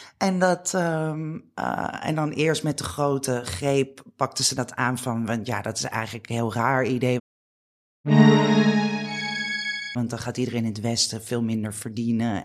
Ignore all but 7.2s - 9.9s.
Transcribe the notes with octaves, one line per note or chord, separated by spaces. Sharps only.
D3 G#3 A3 A#5 A#6
G#5
G#6 C#7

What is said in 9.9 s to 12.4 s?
want dan gaat iedereen in het Westen veel minder verdienen.